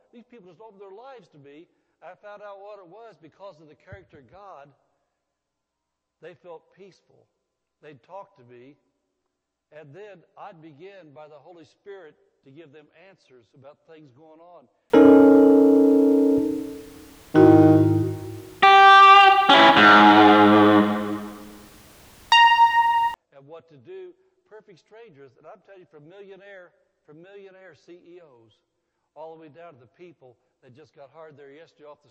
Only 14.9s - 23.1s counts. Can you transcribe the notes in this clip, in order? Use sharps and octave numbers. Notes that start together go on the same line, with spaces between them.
C#4 D#4 A4 A#4
G#2 D#3 E4 F#4
G4
C#4 E4
G#2
A#5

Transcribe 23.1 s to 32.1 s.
and what to do. Perfect strangers. And I'm telling you, from millionaire, from millionaire CEOs, all the way down to the people that just got hired there yesterday off the